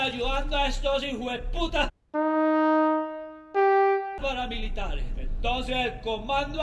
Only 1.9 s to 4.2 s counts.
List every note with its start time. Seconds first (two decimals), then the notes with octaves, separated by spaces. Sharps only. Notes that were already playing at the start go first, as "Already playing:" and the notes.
2.15 D#4
3.55 G4